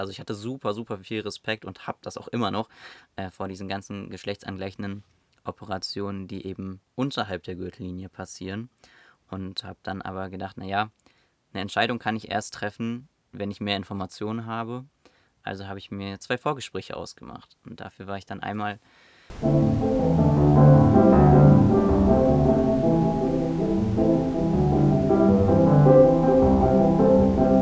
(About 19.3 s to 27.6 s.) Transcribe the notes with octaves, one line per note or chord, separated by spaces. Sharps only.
D3 A3 C4 E4
A2
A3 C4 A4
E2
D3 A3 D4
D2
D3 A3 C4 A4
A2
G3 C4 E4 G4
D2
D3 G3 C4
A2
G3 D4 G4
C2
C3 A3 C4
D2
C3 A3
C3
E3 A3
C3
E3 C4 G4
E3
G3 E4 A4
A2
E3 C4 E4 A4
C3
E3 G3
D2
D3 G3 E4 G4
C3
G3 E4 G4
G2
E3 G3 C4 E4
D3
C4 G4 C5
E3
C4 G4
C2
C3 G3 C4
E3
G3 C4 A4 C5
C2
C3 G3 C4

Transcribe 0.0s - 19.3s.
Also ich hatte super, super viel Respekt und habe das auch immer noch äh, vor diesen ganzen geschlechtsangleichenden Operationen, die eben unterhalb der Gürtellinie passieren. Und habe dann aber gedacht, naja, eine Entscheidung kann ich erst treffen, wenn ich mehr Informationen habe. Also habe ich mir zwei Vorgespräche ausgemacht. Und dafür war ich dann einmal